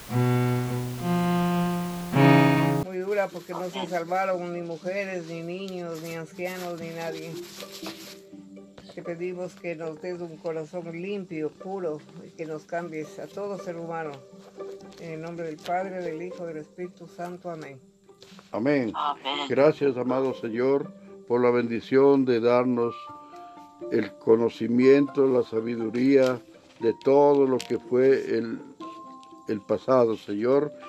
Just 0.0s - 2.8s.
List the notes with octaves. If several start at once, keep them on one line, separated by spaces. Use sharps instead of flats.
B2
F3
C#3 E3 D#4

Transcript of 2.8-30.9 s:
muy dura porque no se salvaron ni mujeres, ni niños, ni ancianos, ni nadie. Te pedimos que nos des un corazón limpio, puro, y que nos cambies a todo ser humano. En el nombre del Padre, del Hijo, del Espíritu Santo. Amén. Amén. Amén. Gracias, amado Señor, por la bendición de darnos el conocimiento, la sabiduría de todo lo que fue el, el pasado, Señor,